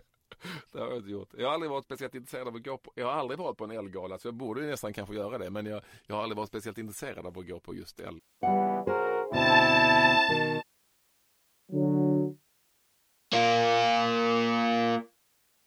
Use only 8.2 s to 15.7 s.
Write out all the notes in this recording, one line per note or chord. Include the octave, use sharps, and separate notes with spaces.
C#2 E3 G3 B3 F#5
B1 F#4 G#4 A#4 C5
D2 B2 C4 E4 A5
B2 D#3
D3 F#3
A#3 F4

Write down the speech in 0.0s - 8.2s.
det har jag inte gjort. Jag har aldrig varit speciellt intresserad av att gå på, jag har aldrig varit på en Elgala så jag borde nästan kanske göra det men jag, jag har aldrig varit speciellt intresserad av att gå på just